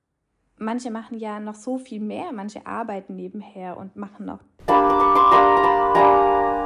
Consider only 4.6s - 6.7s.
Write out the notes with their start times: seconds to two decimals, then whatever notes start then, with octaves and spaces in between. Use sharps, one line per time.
4.68 G3 A#3 D4 A5 B5
4.90 D6
5.00 B5 C#6
5.15 C6 D6
5.31 G3 A#3 D4 A#5 C6
5.57 A#5
5.63 A5 B5
5.95 G3 A#3 D4 G#5 A#5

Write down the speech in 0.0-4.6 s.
manche machen ja noch so viel mehr. Manche arbeiten nebenher und machen noch